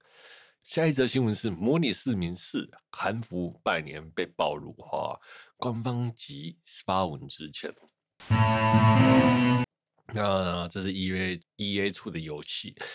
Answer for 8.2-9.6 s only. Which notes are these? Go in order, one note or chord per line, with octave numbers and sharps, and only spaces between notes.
A2
A2
C4 E4
B2 B3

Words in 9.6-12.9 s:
那这是 E A E A 出的游戏